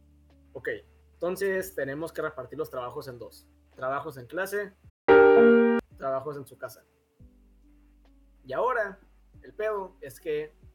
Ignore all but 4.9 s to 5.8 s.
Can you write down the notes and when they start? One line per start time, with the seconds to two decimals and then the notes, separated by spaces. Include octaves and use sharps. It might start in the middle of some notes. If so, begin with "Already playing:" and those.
5.08 D4 G4 A#4
5.36 A#3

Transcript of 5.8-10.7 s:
trabajos en su casa. Y ahora, el pedo es que